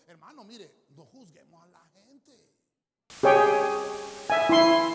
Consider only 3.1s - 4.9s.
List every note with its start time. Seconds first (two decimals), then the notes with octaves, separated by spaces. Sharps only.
3.23 G4 G#4 C#5 G5
4.30 E5 G#5
4.49 E4 C6